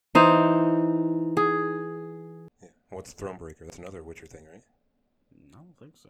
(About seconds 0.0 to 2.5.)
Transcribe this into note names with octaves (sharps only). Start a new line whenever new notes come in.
E3 D#4 C5
G#4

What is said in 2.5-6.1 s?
Yeah. What's Thronebreaker? That's another Witcher thing, right? I don't think so.